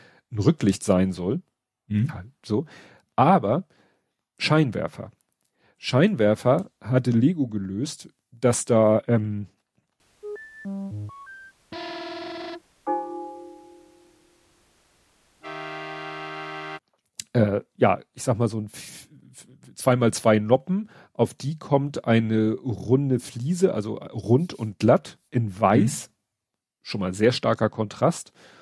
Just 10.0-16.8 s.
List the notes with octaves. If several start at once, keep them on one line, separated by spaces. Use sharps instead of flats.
G#4
A6
G3
G#2
C#6
G6
E4 F4
D#4 F4 G4 C5 G#5 D6
D#3 G4 E5 F5